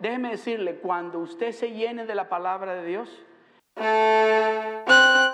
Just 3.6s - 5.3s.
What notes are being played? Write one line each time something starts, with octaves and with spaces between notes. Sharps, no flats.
A3 A4
C4 F#6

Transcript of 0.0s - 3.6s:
Déjeme decirle, cuando usted se llene de la palabra de Dios,